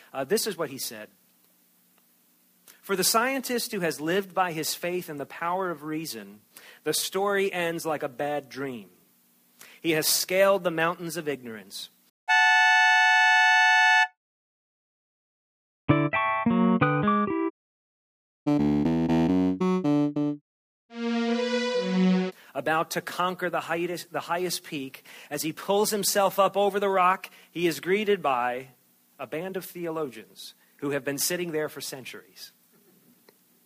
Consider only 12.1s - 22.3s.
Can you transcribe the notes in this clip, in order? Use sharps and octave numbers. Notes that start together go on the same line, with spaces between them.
F#5 A5
D3 E4 D5
E5 G5 A5 C#6
F#3 A#3
D3 B4 G5 D#6 F#6
G#3 D6
E4 G4
D3
D2
E2
E2
F#2
F#3
D3
D3
A#3
B4
F#3